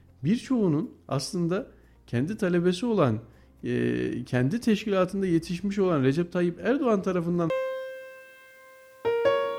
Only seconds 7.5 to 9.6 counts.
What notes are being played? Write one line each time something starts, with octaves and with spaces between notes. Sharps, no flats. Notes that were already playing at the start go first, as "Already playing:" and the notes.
Already playing: C5
A#4
C#5